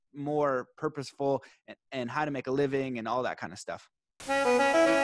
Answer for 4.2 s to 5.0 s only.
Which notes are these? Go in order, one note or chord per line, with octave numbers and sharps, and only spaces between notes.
C#4
B3
C#4
E4
E3 C#4